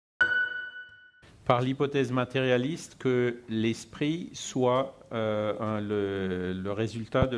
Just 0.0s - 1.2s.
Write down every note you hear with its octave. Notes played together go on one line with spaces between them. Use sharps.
F#6